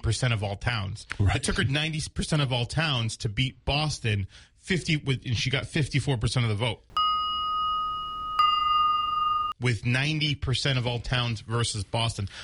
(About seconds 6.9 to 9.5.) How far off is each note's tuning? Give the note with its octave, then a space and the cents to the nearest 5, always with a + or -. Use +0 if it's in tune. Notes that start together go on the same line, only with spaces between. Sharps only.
D#6 +5
D#6 -25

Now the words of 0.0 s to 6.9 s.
percent of all towns. It took her ninety percent of all towns to beat Boston 50 with and she got 54% of the vote